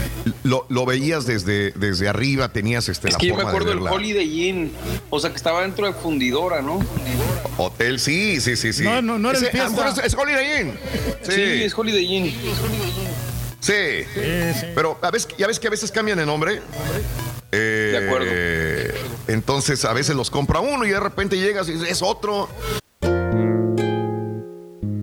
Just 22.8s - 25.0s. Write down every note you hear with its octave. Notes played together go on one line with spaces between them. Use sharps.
F2 F3 A#4 D5
A2
G#4 G5
G#2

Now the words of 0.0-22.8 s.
lo, lo veías desde, desde arriba, tenías este, Es la que yo me acuerdo del Holiday Inn. O sea, que estaba dentro de fundidora, ¿no? Hotel, sí, sí, sí, sí. No, no, no era Ese- ah, Fiesta. bueno, es, es Holiday Inn. Sí, es Holiday Inn. Sí. Pero a veces, ya ves que a veces cambian de nombre. Eh, De acuerdo. Entonces a veces los compra uno y de repente llegas y es otro.